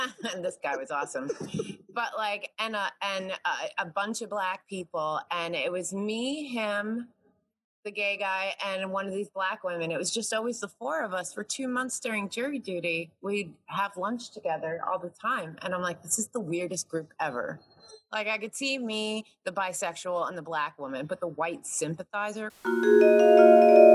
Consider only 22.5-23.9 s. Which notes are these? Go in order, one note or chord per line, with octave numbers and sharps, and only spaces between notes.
A#3 F4 F#4
G#4
D#5
F5
A#3 F4 D#5
D#5
D5
D#5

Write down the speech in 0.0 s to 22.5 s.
this guy was awesome. But like, and a and a, a bunch of black people, and it was me, him, the gay guy, and one of these black women. It was just always the four of us for two months during jury duty. We'd have lunch together all the time, and I'm like, this is the weirdest group ever. Like I could see me, the bisexual, and the black woman, but the white sympathizer,